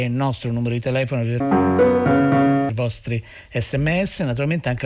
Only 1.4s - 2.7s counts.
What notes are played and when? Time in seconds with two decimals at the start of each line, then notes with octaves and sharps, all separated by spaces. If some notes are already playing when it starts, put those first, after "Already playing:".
Already playing: C#3
1.51 F#2
1.79 B3
2.06 C#3
2.32 C#3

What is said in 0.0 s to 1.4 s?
è il nostro numero di telefono per